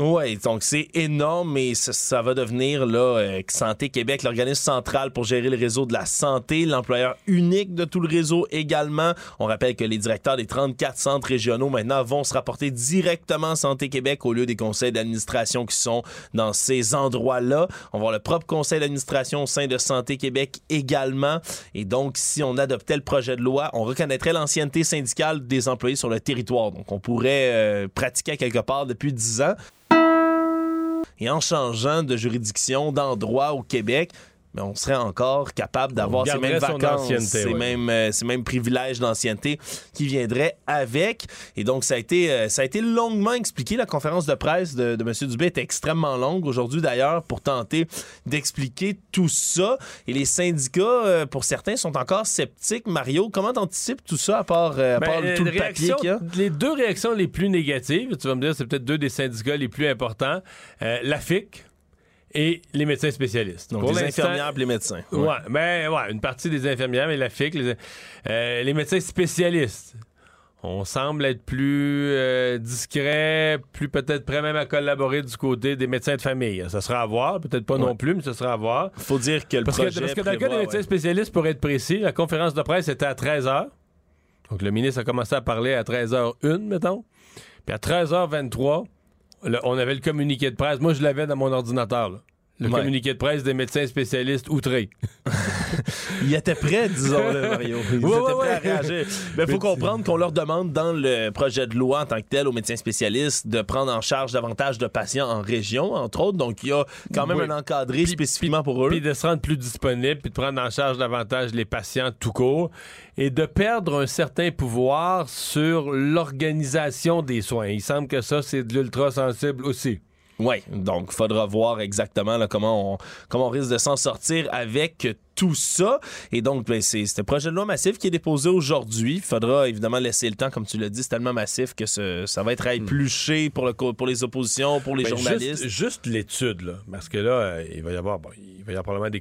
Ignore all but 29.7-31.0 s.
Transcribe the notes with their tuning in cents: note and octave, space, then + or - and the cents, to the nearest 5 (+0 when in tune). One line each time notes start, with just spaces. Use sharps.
E4 -20